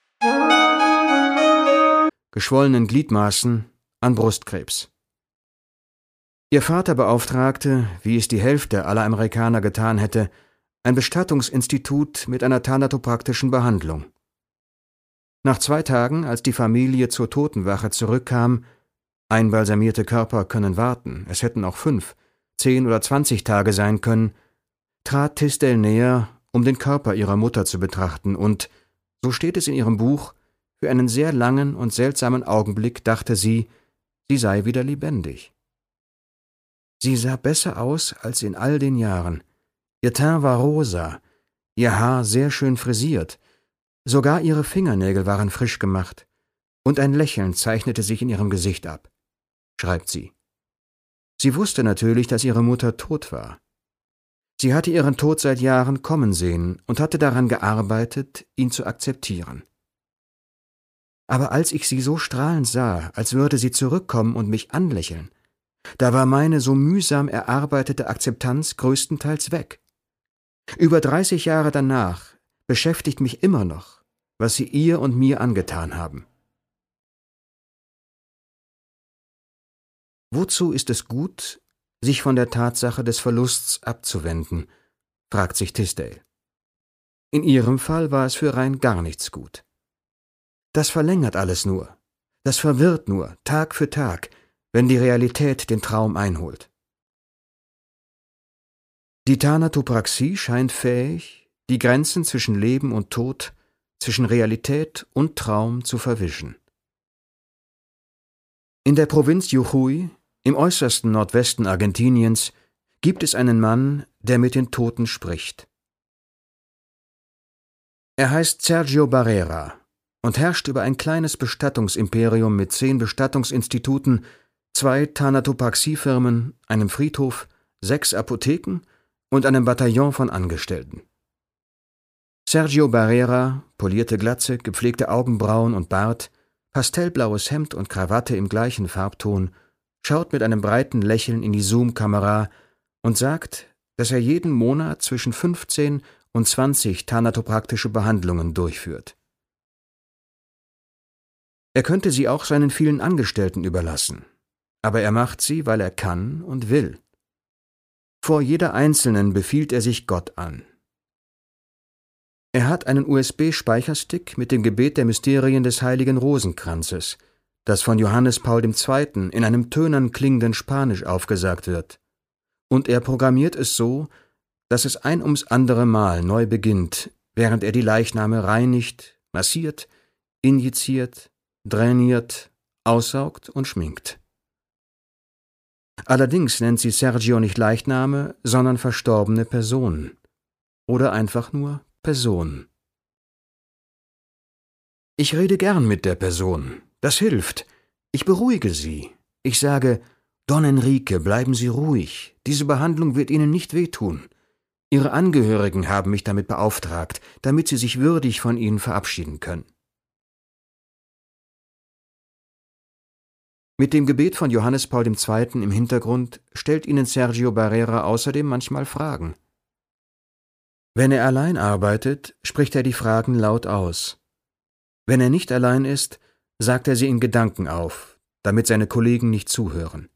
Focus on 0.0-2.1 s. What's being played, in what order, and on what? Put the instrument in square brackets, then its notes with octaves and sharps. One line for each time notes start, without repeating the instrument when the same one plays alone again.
[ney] A#3 [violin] G#5
[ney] C#4
D#4
[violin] F#5
G#5
[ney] C#4 [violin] F#5
[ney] D#4 [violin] D#5
[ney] D#4 [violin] C#5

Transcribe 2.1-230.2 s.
geschwollenen Gliedmaßen, an Brustkrebs. Ihr Vater beauftragte, wie es die Hälfte aller Amerikaner getan hätte, ein Bestattungsinstitut mit einer thanatopraktischen Behandlung. Nach zwei Tagen, als die Familie zur Totenwache zurückkam, Einbalsamierte Körper können warten, es hätten auch fünf, zehn oder zwanzig Tage sein können, trat Tisdale näher, um den Körper ihrer Mutter zu betrachten, und, so steht es in ihrem Buch, für einen sehr langen und seltsamen Augenblick dachte sie, sie sei wieder lebendig. Sie sah besser aus als in all den Jahren. Ihr Teint war rosa, ihr Haar sehr schön frisiert, sogar ihre Fingernägel waren frisch gemacht, und ein Lächeln zeichnete sich in ihrem Gesicht ab schreibt sie. Sie wusste natürlich, dass ihre Mutter tot war. Sie hatte ihren Tod seit Jahren kommen sehen und hatte daran gearbeitet, ihn zu akzeptieren. Aber als ich sie so strahlend sah, als würde sie zurückkommen und mich anlächeln, da war meine so mühsam erarbeitete Akzeptanz größtenteils weg. Über dreißig Jahre danach beschäftigt mich immer noch, was sie ihr und mir angetan haben. Wozu ist es gut, sich von der Tatsache des Verlusts abzuwenden? fragt sich Tisdale. In ihrem Fall war es für rein gar nichts gut. Das verlängert alles nur, das verwirrt nur, Tag für Tag, wenn die Realität den Traum einholt. Die Thanatopraxie scheint fähig, die Grenzen zwischen Leben und Tod, zwischen Realität und Traum zu verwischen. In der Provinz Jujuy, im äußersten Nordwesten Argentiniens, gibt es einen Mann, der mit den Toten spricht. Er heißt Sergio Barrera und herrscht über ein kleines Bestattungsimperium mit zehn Bestattungsinstituten, zwei Thanatopraxiefirmen, einem Friedhof, sechs Apotheken und einem Bataillon von Angestellten. Sergio Barrera, polierte Glatze, gepflegte Augenbrauen und Bart, pastellblaues Hemd und Krawatte im gleichen Farbton, schaut mit einem breiten Lächeln in die Zoom-Kamera und sagt, dass er jeden Monat zwischen 15 und 20 thanatopraktische Behandlungen durchführt. Er könnte sie auch seinen vielen Angestellten überlassen, aber er macht sie, weil er kann und will. Vor jeder einzelnen befiehlt er sich Gott an. Er hat einen USB-Speicherstick mit dem Gebet der Mysterien des heiligen Rosenkranzes, das von Johannes Paul II. in einem tönern klingenden Spanisch aufgesagt wird. Und er programmiert es so, dass es ein ums andere Mal neu beginnt, während er die Leichname reinigt, massiert, injiziert, drainiert, aussaugt und schminkt. Allerdings nennt sie Sergio nicht Leichname, sondern verstorbene Personen. Oder einfach nur Person. Ich rede gern mit der Person. Das hilft. Ich beruhige sie. Ich sage, Don Enrique, bleiben Sie ruhig. Diese Behandlung wird Ihnen nicht wehtun. Ihre Angehörigen haben mich damit beauftragt, damit Sie sich würdig von Ihnen verabschieden können. Mit dem Gebet von Johannes Paul II. im Hintergrund stellt Ihnen Sergio Barrera außerdem manchmal Fragen. Wenn er allein arbeitet, spricht er die Fragen laut aus. Wenn er nicht allein ist, sagt er sie in Gedanken auf, damit seine Kollegen nicht zuhören.